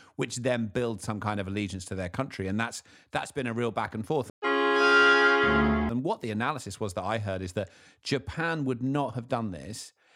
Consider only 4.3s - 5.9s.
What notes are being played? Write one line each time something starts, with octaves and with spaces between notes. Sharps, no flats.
C#4 F4 G#4
F5 G5 G#5
D2